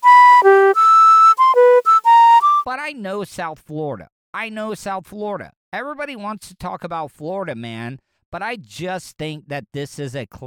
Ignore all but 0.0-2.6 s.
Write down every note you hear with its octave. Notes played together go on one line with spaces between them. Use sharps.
B5
G4
E6
C6
B4
E6
A#5
D6